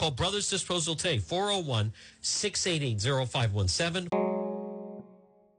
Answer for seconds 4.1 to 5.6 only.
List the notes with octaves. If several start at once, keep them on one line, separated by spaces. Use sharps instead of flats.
F#3 G#3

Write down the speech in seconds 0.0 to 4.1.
Call Brothers Disposal today, 401 688 0517.